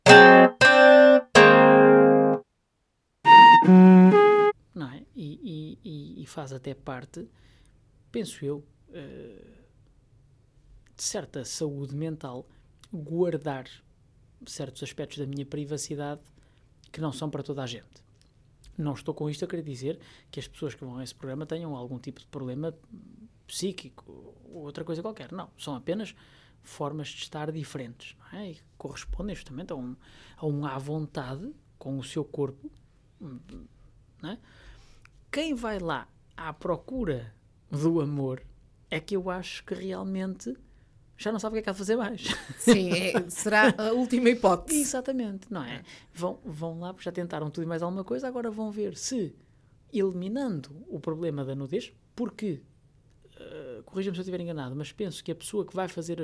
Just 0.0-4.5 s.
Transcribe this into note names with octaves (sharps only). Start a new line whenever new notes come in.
F#3 G#3 C4 A5
C4 D4
D#3 G#3 A#3 C4
A#5
F#3
G#4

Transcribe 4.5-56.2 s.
não é? E, e, e faz até parte, penso eu, uh, de certa saúde mental, guardar certos aspectos da minha privacidade que não são para toda a gente. Não estou com isto a querer dizer que as pessoas que vão a esse programa tenham algum tipo de problema psíquico ou outra coisa qualquer. Não, são apenas formas de estar diferentes é? e correspondem justamente a um, a à vontade com o seu corpo. É? Quem vai lá à procura do amor é que eu acho que realmente já não sabe o que é que há de fazer mais. Sim, é, será a última hipótese. Exatamente, não é? Vão, vão lá, porque já tentaram tudo e mais alguma coisa, agora vão ver se, eliminando o problema da nudez, porque, uh, corrija-me se eu estiver enganado, mas penso que a pessoa que vai fazer a